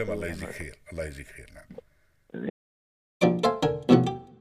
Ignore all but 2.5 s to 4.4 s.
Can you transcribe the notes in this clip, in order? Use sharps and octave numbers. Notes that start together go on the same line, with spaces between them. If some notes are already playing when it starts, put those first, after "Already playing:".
A#1 F3 D#4 D5 D6
A4 C5 E5 F5 G#5
D3 A#4 G#5
B1 E2 A2 C3 F3 F#5
G4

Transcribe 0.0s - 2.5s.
لما الله يجزيك. خير. الله يجزيك خير. نعم.